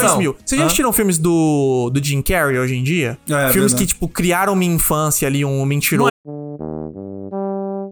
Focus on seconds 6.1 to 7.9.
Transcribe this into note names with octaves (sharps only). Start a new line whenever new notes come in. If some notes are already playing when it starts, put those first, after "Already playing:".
D3
D#2
G2
G3